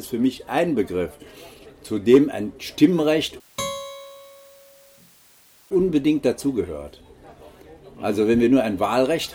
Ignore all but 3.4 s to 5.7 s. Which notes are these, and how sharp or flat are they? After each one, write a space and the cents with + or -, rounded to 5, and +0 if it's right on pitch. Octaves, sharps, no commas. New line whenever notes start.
C#5 +0 C6 +0